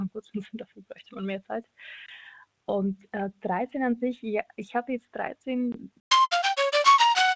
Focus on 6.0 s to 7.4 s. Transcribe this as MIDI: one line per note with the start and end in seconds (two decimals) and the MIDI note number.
6.11 6.24 84
6.32 6.41 77
6.44 6.53 79
6.57 6.69 73
6.73 6.83 74
6.85 6.98 85
6.99 7.15 82
7.16 7.32 78